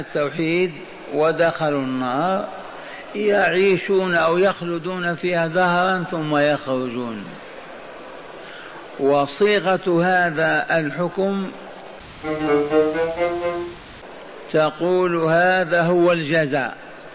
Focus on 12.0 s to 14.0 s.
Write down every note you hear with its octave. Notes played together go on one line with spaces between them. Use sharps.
D#3
D#3
D3
D#3
E3
F3
F3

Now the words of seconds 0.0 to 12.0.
التوحيد ودخلوا النار يعيشون أو يخلدون فيها دهرا ثم يخرجون. وصيغة هذا الحكم